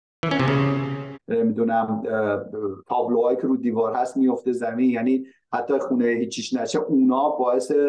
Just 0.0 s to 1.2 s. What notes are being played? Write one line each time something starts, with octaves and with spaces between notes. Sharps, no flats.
E3
C#4
C3
C#3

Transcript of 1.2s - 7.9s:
نمی‌دونم تابلوهایی که رو دیوار هست میفته زمین. یعنی حتی خونه هیچیش نشه اونا باعث